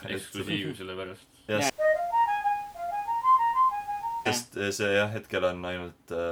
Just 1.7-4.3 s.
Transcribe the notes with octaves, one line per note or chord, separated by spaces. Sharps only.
D#5
F5
A#5
G#5
G#5
F5
G#5
A#5
C6
A#5
C6
G#5
G#5
A#5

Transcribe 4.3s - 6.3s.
sest äh, see jah, hetkel on ainult,